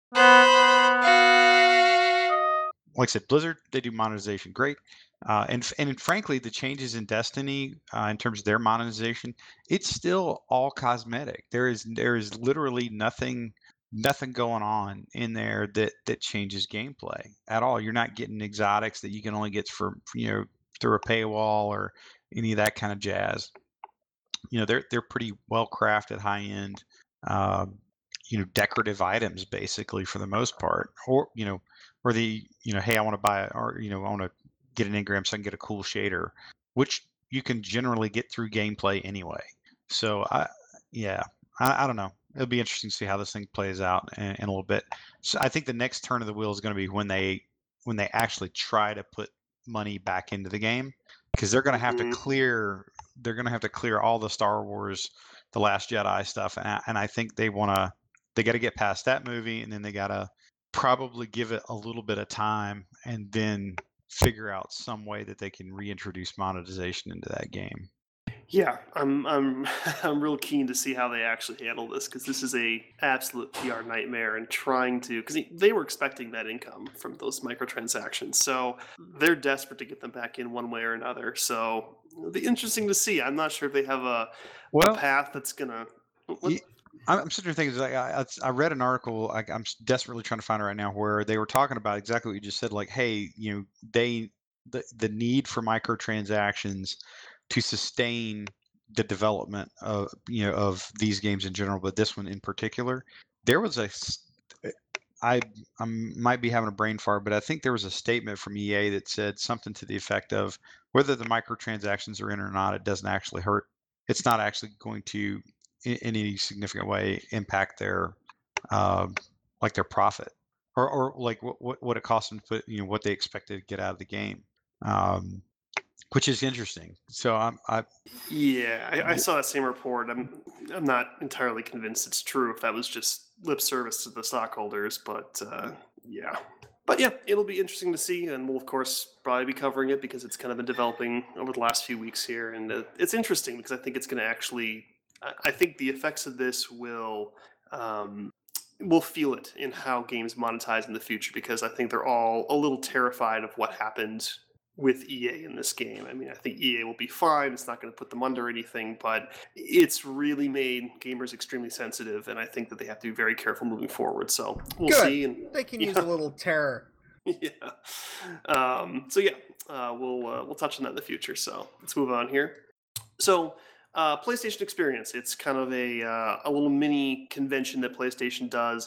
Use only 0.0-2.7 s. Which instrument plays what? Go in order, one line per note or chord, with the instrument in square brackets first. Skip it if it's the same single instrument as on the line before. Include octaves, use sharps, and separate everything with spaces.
[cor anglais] B3 [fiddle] C5 B5
[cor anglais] B3
[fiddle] F#4 F5
[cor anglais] D#5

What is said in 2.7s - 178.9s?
like I said, Blizzard they do monetization great, uh, and and frankly, the changes in Destiny uh, in terms of their monetization, it's still all cosmetic. There is there is literally nothing nothing going on in there that that changes gameplay at all. You're not getting exotics that you can only get for you know through a paywall or any of that kind of jazz. You know, they're they're pretty well crafted, high end, uh, you know, decorative items basically for the most part, or you know or the you know hey i want to buy or you know i want to get an engram so i can get a cool shader which you can generally get through gameplay anyway. So i yeah i, I don't know. It'll be interesting to see how this thing plays out in, in a little bit. So i think the next turn of the wheel is going to be when they when they actually try to put money back into the game because they're going to have mm-hmm. to clear they're going to have to clear all the star wars the last jedi stuff and I, and I think they want to they got to get past that movie and then they got to probably give it a little bit of time and then figure out some way that they can reintroduce monetization into that game. Yeah, I'm I'm I'm real keen to see how they actually handle this because this is a absolute PR nightmare and trying to because they were expecting that income from those microtransactions, so they're desperate to get them back in one way or another. So it'll be interesting to see. I'm not sure if they have a, well, a path that's gonna. What, I'm sitting here thinking, like, I, I read an article, I, I'm desperately trying to find it right now, where they were talking about exactly what you just said. Like, hey, you know, they the the need for microtransactions to sustain the development of you know of these games in general, but this one in particular. There was a I I might be having a brain fart, but I think there was a statement from EA that said something to the effect of whether the microtransactions are in or not, it doesn't actually hurt. It's not actually going to in, any significant way impact their uh, like their profit or, or like what, what it costs them to put you know what they expected to get out of the game um, which is interesting so i'm i Yeah, I, I saw that same report. I'm I'm not entirely convinced it's true if that was just lip service to the stockholders, but uh, yeah. But yeah, it'll be interesting to see, and we'll of course probably be covering it because it's kind of been developing over the last few weeks here, and uh, it's interesting because I think it's going to actually. I think the effects of this will um, we'll feel it in how games monetize in the future because I think they're all a little terrified of what happened with EA in this game. I mean, I think EA will be fine. It's not going to put them under anything, but it's really made gamers extremely sensitive, and I think that they have to be very careful moving forward. So we'll Good. see. And They can use Yeah. a little terror. yeah. Um, so yeah, uh, we'll uh, we'll touch on that in the future. So let's move on here. So uh, PlayStation Experience. It's kind of a uh, a little mini convention that PlayStation does.